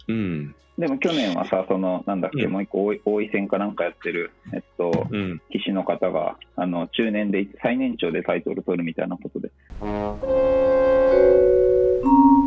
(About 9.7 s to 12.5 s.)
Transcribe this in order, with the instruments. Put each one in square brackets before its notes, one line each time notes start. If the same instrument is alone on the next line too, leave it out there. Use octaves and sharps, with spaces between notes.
[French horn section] G#2
F2 C#4 C5
[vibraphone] F#4 B4 C#5
C4 C#4 A#5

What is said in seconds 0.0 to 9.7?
うん。でも去年はさ、その、なんだっけ、うんもう一個、大井大井戦かなんかやってる、えっと、うん。棋士の方が、あの、中年で、最年長でタイトル取るみたいなことで、